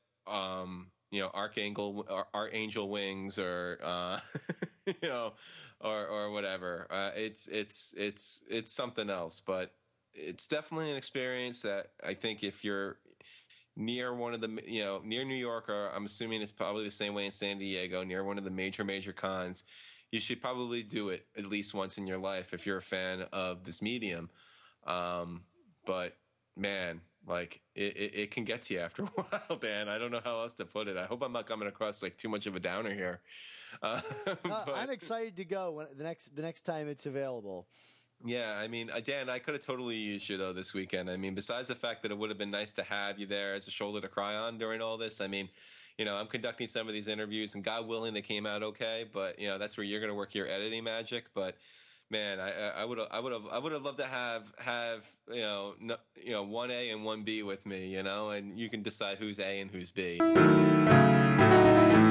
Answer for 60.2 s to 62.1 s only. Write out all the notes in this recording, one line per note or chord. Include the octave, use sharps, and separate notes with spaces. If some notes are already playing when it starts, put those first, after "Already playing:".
Already playing: E4
D#3 F#3 A3
C#3 F#3 A3
A2 F#3 A3
D#4 F#4
D#4
E4
A2 E3 A3